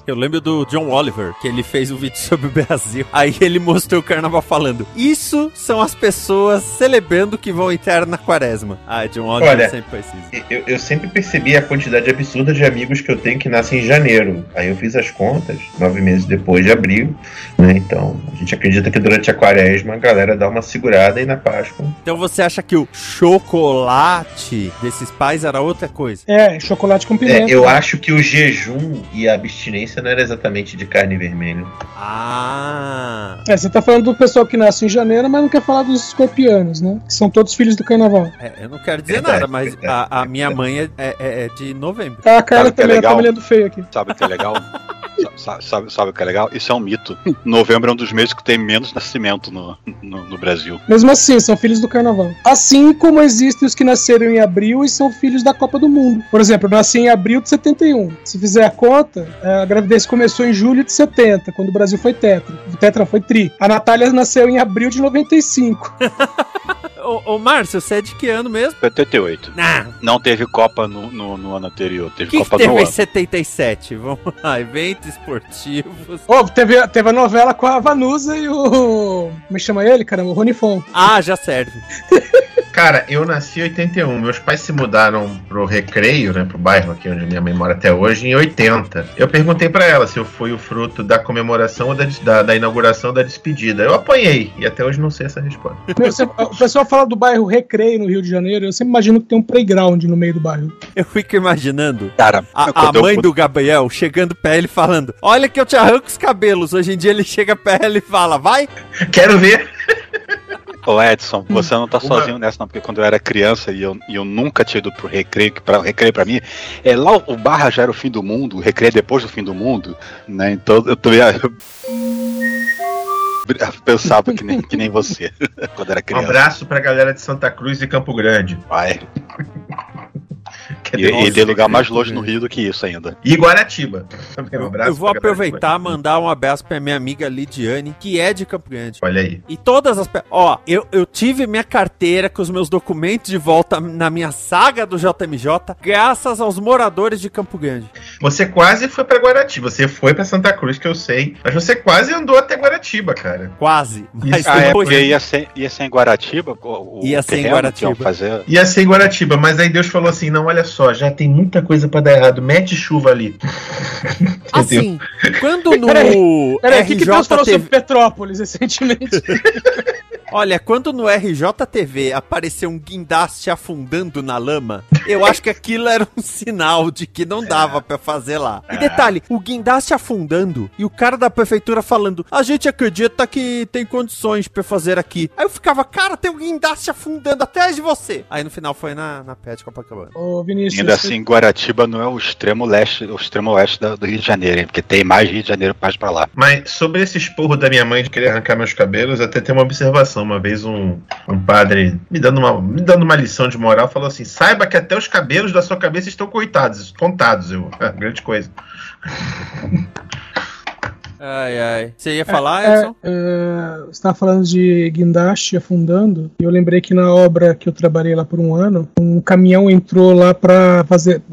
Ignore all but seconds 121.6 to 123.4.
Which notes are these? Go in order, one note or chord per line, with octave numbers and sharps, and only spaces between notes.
A#3 C5
A#6
G4 F5 C#6
D6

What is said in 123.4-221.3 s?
pensava que nem, que nem você, quando era Um criança. abraço pra galera de Santa Cruz e Campo Grande. Vai. É E, bem e tem lugar mais longe no. Rio do que isso ainda. E Guaratiba. Um Eu, abraço eu vou de aproveitar e mandar um abraço pra minha amiga Lidiane, que é de Campo Grande. Olha aí. E todas as. Ó, eu, eu tive minha carteira com os meus documentos de volta na minha saga do JMJ, graças aos moradores de Campo Grande. Você quase foi pra Guaratiba. Você foi pra Santa Cruz, que eu sei. Mas você quase andou até Guaratiba, cara. Quase. Mas Isso, Ah, é, porque ia ser, ia ser em Guaratiba? O, Ia ser em Guaratiba. fazer. Ia ser em Guaratiba, mas aí Deus falou assim: não, olha só, já tem muita coisa pra dar errado. Mete chuva ali. Assim, quando no Peraí, Peraí, o que, que Deus falou sobre. Petrópolis recentemente? Olha, quando no RJTV apareceu um guindaste afundando na lama, eu acho que aquilo era um sinal de que não dava pra fazer lá. E detalhe, o guindaste afundando e o cara da prefeitura falando: "A gente acredita que tem condições pra fazer aqui". Aí eu ficava: "Cara, tem um guindaste afundando atrás de você". Aí no final foi na na pé de Copacabana. Ô, Vinícius. Ainda assim, Guaratiba não é o extremo leste, o extremo oeste da- do Rio de Janeiro, hein? Porque tem mais Rio de Janeiro mais pra lá. Mas sobre esse esporro da minha mãe de querer arrancar meus cabelos, até tem uma observação. Uma vez um, um padre me dando, uma, me dando uma lição de moral falou assim: saiba que até os cabelos da sua cabeça estão coitados, contados. Eu, grande coisa. Ai ai. Você ia falar, É, Edson? é, você estava falando de guindaste afundando, e eu lembrei que na obra que eu trabalhei lá por um ano, um caminhão entrou lá para fazer.